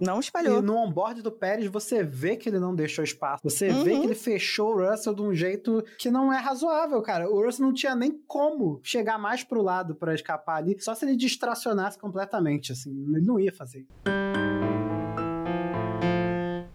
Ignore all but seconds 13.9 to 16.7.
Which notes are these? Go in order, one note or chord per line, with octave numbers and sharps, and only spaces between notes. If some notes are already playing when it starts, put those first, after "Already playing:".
G3 G6
G#2 G6
A2
E3
E3 E6
F3
A2
F3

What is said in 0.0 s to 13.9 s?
Não E espalhou. no onboard do Pérez, você vê que ele não deixou espaço. Você Uhum. vê que ele fechou o Russell de um jeito que não é razoável, cara. O Russell não tinha nem como chegar mais pro lado pra escapar ali, só se ele distracionasse completamente, assim. Ele não ia fazer.